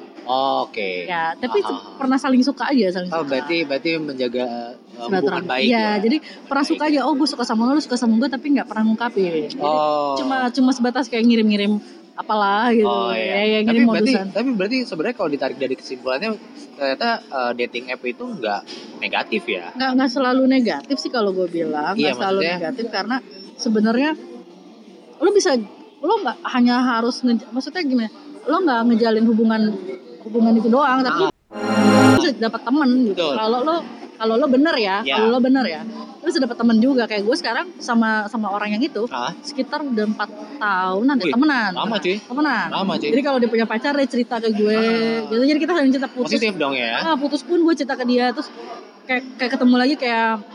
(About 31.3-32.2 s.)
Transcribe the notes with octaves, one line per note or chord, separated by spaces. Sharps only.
A2 G#3 C4 F6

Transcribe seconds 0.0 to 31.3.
Oh, Oke. ya tapi Ah. se- pernah saling suka aja saling Oh suka berarti berarti menjaga uh, hubungan baik Iya, ya. jadi pernah suka aja oh gue suka sama lo lu suka sama gue tapi nggak pernah ngungkapin Jadi Oh. cuma cuma sebatas kayak ngirim-ngirim apalah gitu. Oh ya, iya. ya, tapi ngirim berarti modusan. tapi berarti sebenarnya kalau ditarik dari kesimpulannya ternyata uh, dating app itu nggak negatif ya. nggak nggak selalu negatif sih kalau gue bilang. Nggak Iya, selalu maksudnya- negatif karena sebenarnya lo bisa lo nggak hanya harus nge, maksudnya gimana? Lo nggak ngejalin hubungan hubungan itu doang tapi lo Ah.